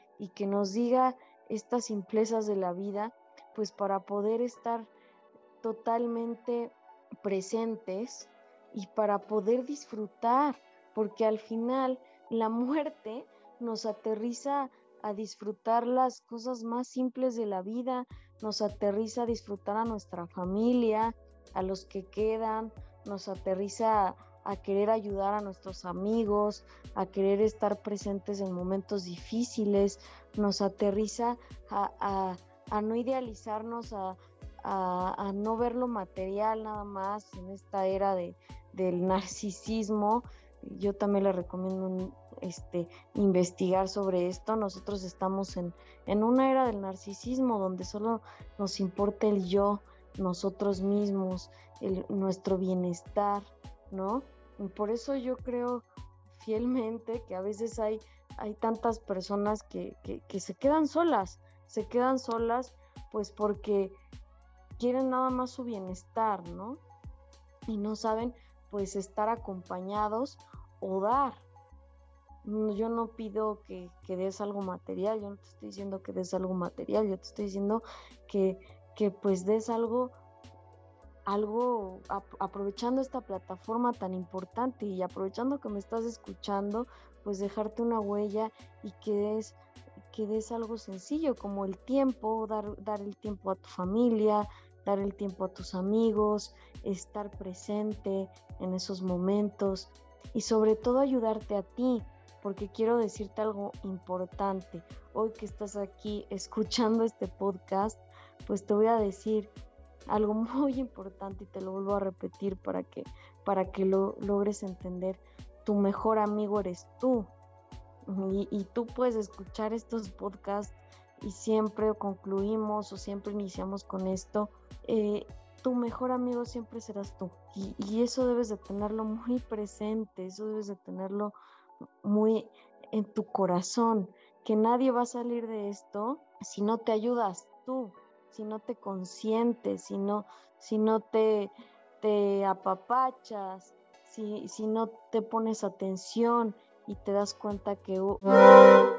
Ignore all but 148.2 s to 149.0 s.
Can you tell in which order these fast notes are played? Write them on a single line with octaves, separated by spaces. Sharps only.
G3 C4 A#4 B4